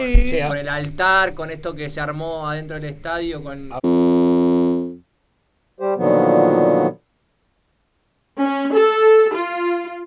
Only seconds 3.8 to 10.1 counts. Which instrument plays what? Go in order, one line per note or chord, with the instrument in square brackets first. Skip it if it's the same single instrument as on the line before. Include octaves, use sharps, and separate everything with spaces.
[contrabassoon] F2
[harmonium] G3 G4 C5
A#2 D3 D#3 F3 F#3 B3
[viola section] C#4
A4
F4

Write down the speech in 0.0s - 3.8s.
con, Sí, con el altar, con esto que se armó adentro del estadio, con A